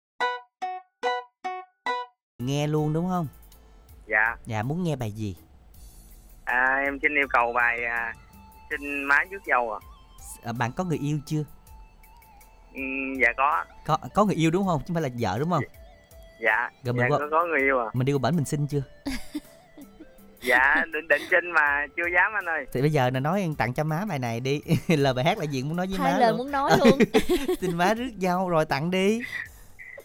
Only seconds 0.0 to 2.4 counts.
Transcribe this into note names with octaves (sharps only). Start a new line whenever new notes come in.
B4 F#5 B5
F#4
B4 F#5 B5
F#4
B4 F#5 B5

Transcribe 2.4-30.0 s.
nghe luôn đúng không Dạ. dạ muốn nghe bài gì À, em xin yêu cầu bài à, xin má trước dầu à. à, bạn có người yêu chưa Ừ, dạ có. có có người yêu đúng không chứ không phải là vợ đúng không Dạ. Rồi mình dạ có- có, có người yêu à. mình đi qua bển mình xin chưa Dạ định định xin mà chưa dám anh ơi. thì bây giờ là nói tặng cho má bài này đi lời bài hát là gì muốn nói với hai má lời luôn. muốn nói luôn xin má rước dâu rồi tặng đi